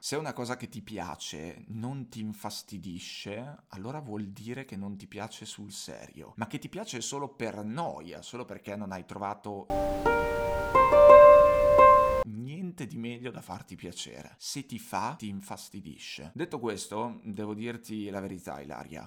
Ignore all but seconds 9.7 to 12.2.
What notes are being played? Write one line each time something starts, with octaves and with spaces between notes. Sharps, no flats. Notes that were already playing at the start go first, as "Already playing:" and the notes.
Already playing: D4 G4
A#4
C5
D5
C5
C5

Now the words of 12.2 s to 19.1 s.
niente di meglio da farti piacere. Se ti fa, ti infastidisce. Detto questo, devo dirti la verità, Ilaria.